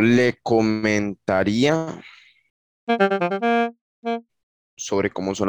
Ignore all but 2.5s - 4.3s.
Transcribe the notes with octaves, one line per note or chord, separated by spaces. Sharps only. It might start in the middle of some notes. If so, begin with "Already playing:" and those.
A#3
G3
G3
F3
G3
A#3
A#3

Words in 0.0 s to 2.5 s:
le comentaría